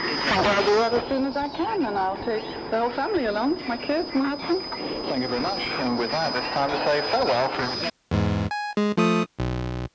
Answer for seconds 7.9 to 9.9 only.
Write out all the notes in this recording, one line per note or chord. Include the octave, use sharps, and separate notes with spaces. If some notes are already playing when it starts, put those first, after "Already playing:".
E2 G#2
G#5
G#3
F3 A3 D#6
B1